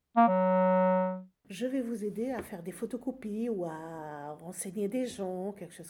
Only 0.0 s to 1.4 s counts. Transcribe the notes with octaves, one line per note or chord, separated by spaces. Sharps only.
A#3
F#3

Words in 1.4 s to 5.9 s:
Je vais vous aider à faire des photocopies ou à renseigner des gens, quelque chose